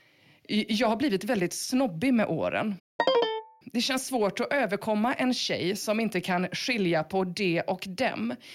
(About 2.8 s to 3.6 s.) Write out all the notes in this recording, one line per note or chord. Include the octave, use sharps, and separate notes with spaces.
A#5
C5
A#4
A4